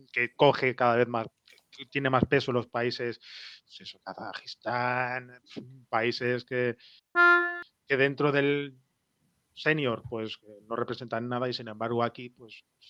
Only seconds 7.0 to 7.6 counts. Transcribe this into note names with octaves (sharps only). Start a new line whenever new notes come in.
F4